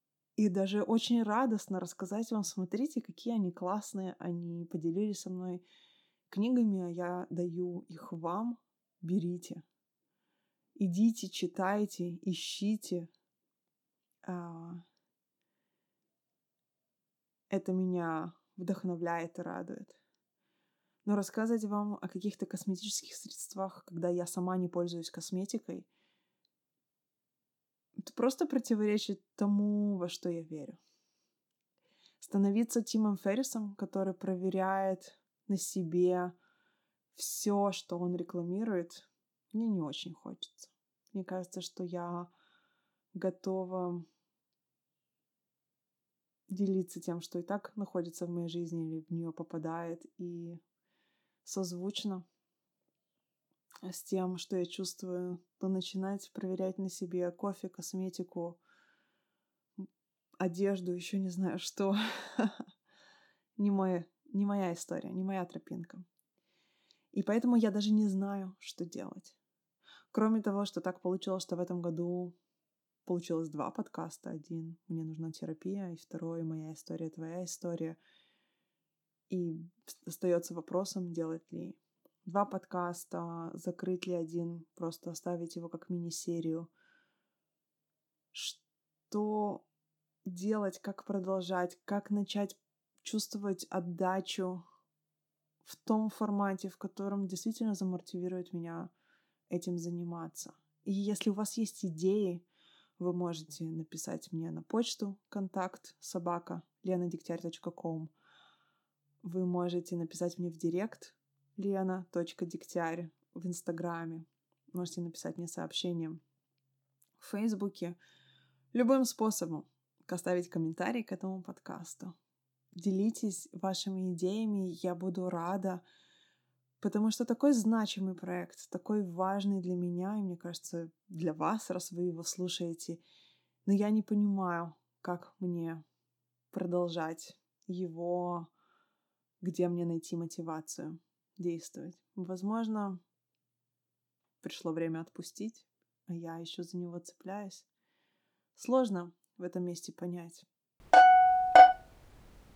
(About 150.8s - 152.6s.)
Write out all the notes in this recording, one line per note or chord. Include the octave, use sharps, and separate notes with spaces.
F#5
F#5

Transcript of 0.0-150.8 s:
и даже очень радостно рассказать вам, смотрите, какие они классные. Они поделились со мной книгами, а я даю их вам. Берите. Идите, читайте, ищите. А, это меня вдохновляет и радует. Но рассказывать вам о каких-то косметических средствах, когда я сама не пользуюсь косметикой, это просто противоречит тому, во что я верю. Становиться Тимом Феррисом, который проверяет на себе все, что он рекламирует, мне не очень хочется. Мне кажется, что я готова делиться тем, что и так находится в моей жизни или в нее попадает, и созвучно с тем, что я чувствую, то начинать проверять на себе кофе, косметику, одежду, еще не знаю что. не, моя, не моя история, не моя тропинка. И поэтому я даже не знаю, что делать. Кроме того, что так получилось, что в этом году получилось два подкаста. Один «Мне нужна терапия», и второй «Моя история, твоя история». И остается вопросом, делать ли два подкаста, закрыть ли один, просто оставить его как мини-серию. Что делать, как продолжать, как начать чувствовать отдачу в том формате, в котором действительно замотивирует меня этим заниматься. И если у вас есть идеи, вы можете написать мне на почту контакт собака ленадегтярь.ком. Вы можете написать мне в директ lena.дегтярь в Инстаграме. Можете написать мне сообщение в Фейсбуке. Любым способом оставить комментарий к этому подкасту. Делитесь вашими идеями, я буду рада, потому что такой значимый проект, такой важный для меня, и мне кажется, для вас, раз вы его слушаете, но я не понимаю, как мне продолжать его, где мне найти мотивацию действовать. Возможно, пришло время отпустить, а я еще за него цепляюсь. Сложно в этом месте понять.